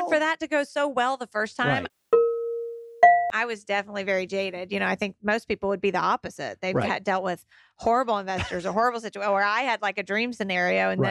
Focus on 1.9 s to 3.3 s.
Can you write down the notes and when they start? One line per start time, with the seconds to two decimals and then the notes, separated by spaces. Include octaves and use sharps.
2.13 A#4
3.03 F5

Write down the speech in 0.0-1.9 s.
and for that to go so well the first time, Right.